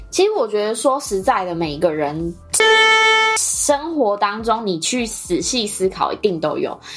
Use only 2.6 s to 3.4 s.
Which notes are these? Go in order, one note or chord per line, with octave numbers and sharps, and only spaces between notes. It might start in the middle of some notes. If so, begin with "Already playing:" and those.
Already playing: A4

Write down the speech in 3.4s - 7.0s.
生活当中，你去仔细思考，一定都有。